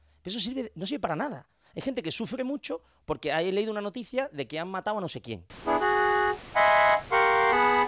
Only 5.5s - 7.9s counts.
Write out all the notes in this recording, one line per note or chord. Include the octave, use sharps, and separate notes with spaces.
B3 D4 E4 G#4
F#4 G#4 F#6
D#5 E5 F#5 G#5 B5 C6
G4 A#4 F5 F#5 C6 C#6
B3 G#4 F#5 A5 B5